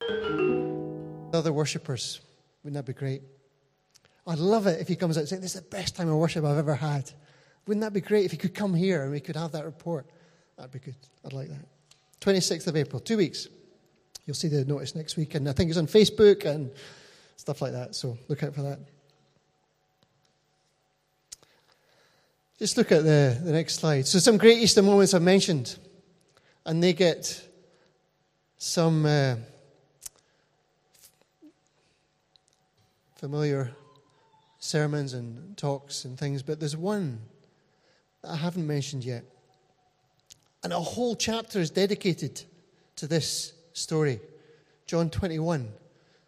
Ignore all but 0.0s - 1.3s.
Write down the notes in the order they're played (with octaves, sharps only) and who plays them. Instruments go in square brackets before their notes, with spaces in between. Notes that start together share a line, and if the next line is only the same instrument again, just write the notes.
[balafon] A#4
[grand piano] G#3 [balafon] A4
[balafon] G#4
[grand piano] D#3
[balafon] F#4
[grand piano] B3